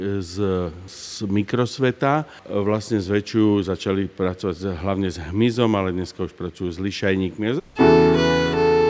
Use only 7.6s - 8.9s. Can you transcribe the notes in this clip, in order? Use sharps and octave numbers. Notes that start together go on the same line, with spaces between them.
E2 C#3 E3 B3 F#4 A4
B4
A4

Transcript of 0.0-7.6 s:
z, z mikrosveta. Vlastne zväčšujú, začali pracovať hlavne s hmyzom, ale dneska už pracujú s lišajníkmi a s